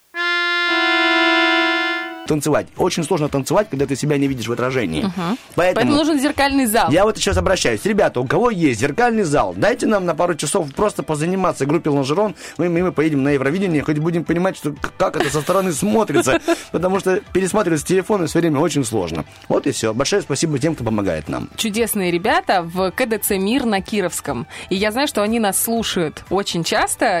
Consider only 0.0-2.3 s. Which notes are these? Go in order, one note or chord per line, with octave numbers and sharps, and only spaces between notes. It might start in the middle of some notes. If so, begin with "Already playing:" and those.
F4
E4 F#5